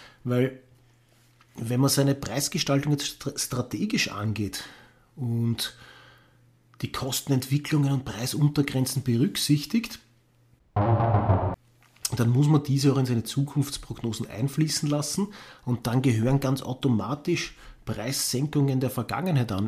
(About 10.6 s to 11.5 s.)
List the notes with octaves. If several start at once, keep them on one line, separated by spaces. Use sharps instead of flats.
G#2
A#2
A#2
G#2
F#2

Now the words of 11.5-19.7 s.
dann muss man diese auch in seine Zukunftsprognosen einfließen lassen und dann gehören ganz automatisch Preissenkungen der Vergangenheit an.